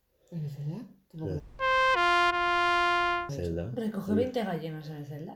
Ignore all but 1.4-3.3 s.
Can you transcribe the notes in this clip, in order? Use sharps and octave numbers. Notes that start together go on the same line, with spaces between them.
C5
F4
F4